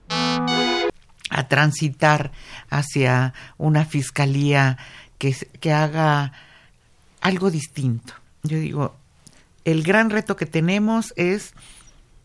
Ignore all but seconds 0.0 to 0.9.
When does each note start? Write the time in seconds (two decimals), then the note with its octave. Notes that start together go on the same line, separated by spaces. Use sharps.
0.10 E3 A3 B3
0.48 F4 G#4 B4 F#5